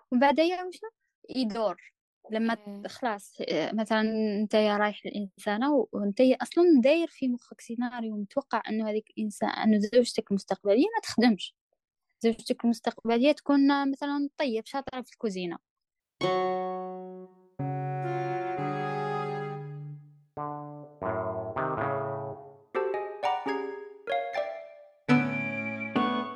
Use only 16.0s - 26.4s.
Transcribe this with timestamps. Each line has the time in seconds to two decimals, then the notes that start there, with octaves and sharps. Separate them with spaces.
16.21 F#3 C#6
17.59 C#3 F#3
18.02 F4
18.58 D3 G3 G#4
20.37 D3
21.02 F#2 A2
21.56 C3 D#3
21.77 A2 C#3
22.75 F#4 G4 A4 C5 A5
22.94 G#4 D#5 G#5
23.23 D5 F#5 G5 A#5 B5 D6
23.46 C#4 G4 G#4 A#5 G#6 C7
24.07 A#4 C#5 F5
24.33 D5 E5 G5 A6 C7
25.09 A2 D3 B3 C#4 E6 D7
25.96 A3 B3 D4 C#6